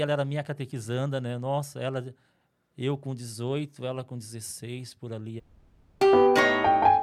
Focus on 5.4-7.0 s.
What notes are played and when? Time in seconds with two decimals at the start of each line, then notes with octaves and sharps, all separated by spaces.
6.01 G4
6.13 B3
6.36 A2 D#4 C#5
6.64 G5
6.82 G5 G#5